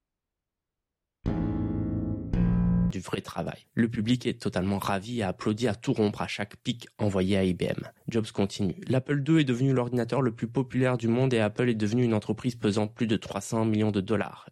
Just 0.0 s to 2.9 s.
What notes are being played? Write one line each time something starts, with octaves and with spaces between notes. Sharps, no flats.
A1 E2 G#2
F1 A#1